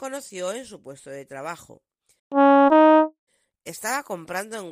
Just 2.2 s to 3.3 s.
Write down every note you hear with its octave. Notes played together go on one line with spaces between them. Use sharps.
C#4
D#4